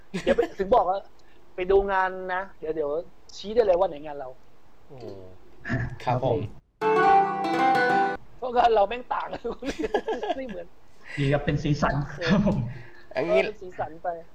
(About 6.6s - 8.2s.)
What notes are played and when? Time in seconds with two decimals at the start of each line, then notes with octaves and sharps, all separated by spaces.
6.81 G2 E3 A4
6.96 F#4
7.03 G4
7.44 E4
7.53 B3
7.59 C4
7.75 B3
7.89 G3